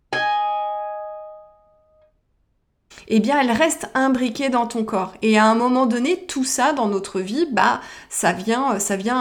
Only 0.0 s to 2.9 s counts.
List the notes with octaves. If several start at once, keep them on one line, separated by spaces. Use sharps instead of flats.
D#5 G#5